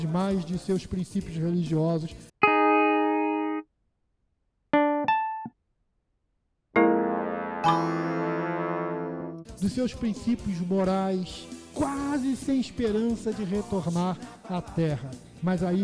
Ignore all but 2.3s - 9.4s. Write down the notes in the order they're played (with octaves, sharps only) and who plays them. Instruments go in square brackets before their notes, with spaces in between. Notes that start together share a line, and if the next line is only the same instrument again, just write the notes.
[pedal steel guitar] D#4 G#4
[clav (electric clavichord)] D4
A5
[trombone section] F2 [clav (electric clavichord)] G#3 A#3 A#4 [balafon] E4
[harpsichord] E3 [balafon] G#5 B5 D6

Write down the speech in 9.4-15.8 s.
dos seus princípios morais, quase sem esperança de retornar à terra. Mas aí